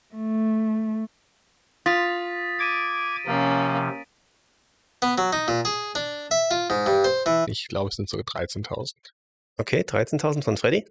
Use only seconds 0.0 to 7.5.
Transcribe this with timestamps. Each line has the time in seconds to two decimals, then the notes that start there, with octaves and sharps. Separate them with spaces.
0.15 A3
1.86 F4 D#6 A6 B6
2.59 D6 G#6 B6 D7 D#7
3.26 C3 F3 A#3 C#4
5.02 B3
5.18 F#3
5.33 D#4
5.48 A#2
5.65 G#4
5.95 D4
6.31 E5
6.51 F4
6.70 G#2
6.86 G2
7.04 C5
7.26 E3